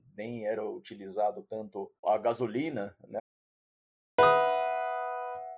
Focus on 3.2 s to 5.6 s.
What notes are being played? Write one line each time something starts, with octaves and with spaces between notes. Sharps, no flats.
B4 E5 F#5 D#6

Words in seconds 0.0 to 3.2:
nem era utilizado tanto a gasolina, né?